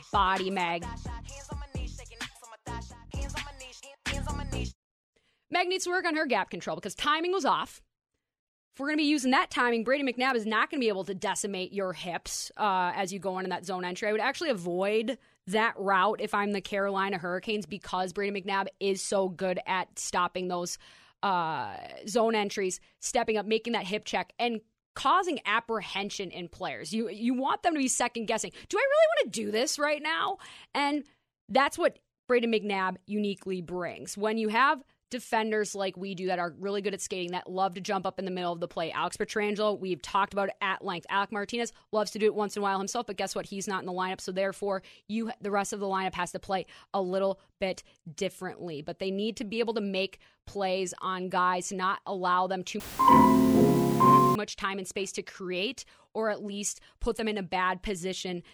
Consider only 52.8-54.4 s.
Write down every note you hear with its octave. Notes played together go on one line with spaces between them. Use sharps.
C6
F2 D3 F#3 A3 C4 B5
C#3 F3 G#3 B3
C#3 F#3 B3 C6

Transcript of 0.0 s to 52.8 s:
body, Meg. Meg needs to work on her gap control because timing was off. If we're going to be using that timing, Brady McNabb is not going to be able to decimate your hips uh, as you go into that zone entry. I would actually avoid that route if I'm the Carolina Hurricanes because Brady McNabb is so good at stopping those uh, zone entries, stepping up, making that hip check, and causing apprehension in players. You you want them to be second guessing. Do I really want to do this right now? And that's what Brady McNabb uniquely brings. When you have defenders like we do that are really good at skating that love to jump up in the middle of the play. Alex Pietrangelo, we've talked about it at length. Alec Martinez loves to do it once in a while himself, but guess what? He's not in the lineup, so therefore you the rest of the lineup has to play a little bit differently. But they need to be able to make plays on guys, not allow them too